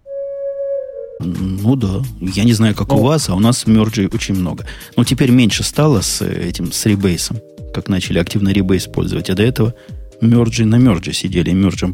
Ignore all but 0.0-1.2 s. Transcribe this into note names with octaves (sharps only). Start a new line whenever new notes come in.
C#5
C#5
C5
A#4